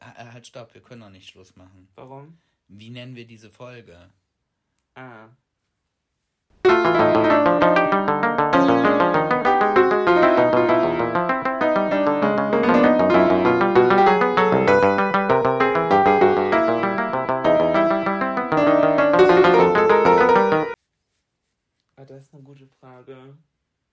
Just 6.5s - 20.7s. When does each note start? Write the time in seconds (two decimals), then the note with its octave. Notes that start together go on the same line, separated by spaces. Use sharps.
6.65 F#4
6.69 A3 F4
6.85 E3 F4
6.94 E4
6.99 A2 D#4
7.15 A2
7.24 D#4
7.30 A3 D4
7.46 F3
7.61 F3 D#4
7.76 G4
7.92 G3
8.08 D3
8.23 A#3
8.38 D3
8.53 F3 C#4
8.68 A#2
8.84 G#3 D4
9.00 F3
9.14 D#3 D#4
9.31 B3
9.45 B3 G4
9.61 G#3
9.76 C4 F#4
9.91 G#3
10.07 F3 F4
10.15 D#4
10.22 C4 E4
10.37 B2 D#4
10.53 B2 F4
10.69 B2 E4
10.83 E2
10.99 A#2
11.15 F3
11.29 C4
11.45 C4
11.61 B3 D#4
11.76 G3
11.91 G3 D4
12.07 D3
12.22 C#3 G#3
12.38 C#3
12.53 C#3 A#3
12.63 B3
12.69 F3
12.74 D4
12.83 B3 D#4
12.99 F#2 D#4
13.10 F4
13.14 F#2 E4
13.30 F#2
13.45 B2 F4
13.61 G3
13.75 B2 F#4
13.90 G3
13.98 G4
14.06 F#3 G#4
14.21 B3
14.37 F#3 A4
14.52 C2
14.68 G2 B4
14.83 G2
14.98 G3
15.14 G3
15.29 C3 A#4
15.45 C3
15.60 C4 G#4
15.75 E3
15.91 G2 G4
16.06 G2 G#4
16.21 G2 F#4
16.37 G2
16.52 A#3 E4
16.68 A#2
16.83 G3
16.98 A#3
17.13 C3
17.29 C3
17.44 E2 D#4
17.60 E2
17.74 G3 E4
17.91 G3
18.06 G3
18.21 C4
18.37 B3
18.52 D#3
18.57 D4
18.67 D#3 D#4
18.83 D#3
18.98 C#4 D4
19.13 F3
19.19 F#4
19.29 F3 F4
19.37 F#4
19.44 F3 F4
19.54 A#4
19.59 F2 A4
19.75 G#3 A4
19.90 G#3 A#4
20.05 F2 A#4
20.18 B3 B4
20.29 A#4
20.36 G3
20.52 D#3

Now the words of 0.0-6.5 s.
Äh, halt, stopp, wir können noch nicht Schluss machen. Warum? Wie nennen wir diese Folge? Ah.